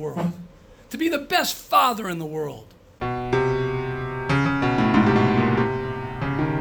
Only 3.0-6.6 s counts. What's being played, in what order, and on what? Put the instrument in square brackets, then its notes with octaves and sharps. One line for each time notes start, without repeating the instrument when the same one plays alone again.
[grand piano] B2
C3
C#3
C#3
B2
A2
G#2
C3
B2
A#2
C3
C#3
D#3